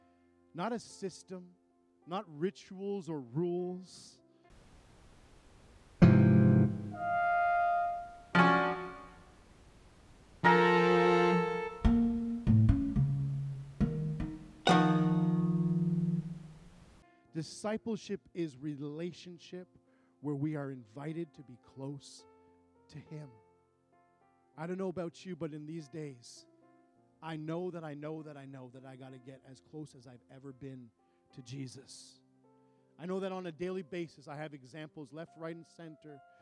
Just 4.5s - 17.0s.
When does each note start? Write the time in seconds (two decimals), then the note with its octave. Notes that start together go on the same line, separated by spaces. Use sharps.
6.02 G#2 C3 E3 F3
6.94 D#5 F5
8.35 F3 C#4 D4 F#4 D5
10.44 F3 A4 A#4 G#5 A#5
11.85 A#3
12.47 A2
12.69 C#4
12.96 C#3
13.81 D#3
14.20 D#4
14.67 D#3 F3 F#5